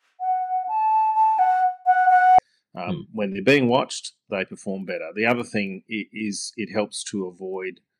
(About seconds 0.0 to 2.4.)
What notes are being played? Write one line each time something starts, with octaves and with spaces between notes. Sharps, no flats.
F#5
A5
A5
F#5
F#5
F#5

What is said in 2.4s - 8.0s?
Um, mm. When they're being watched, they perform better. The other thing is it helps to avoid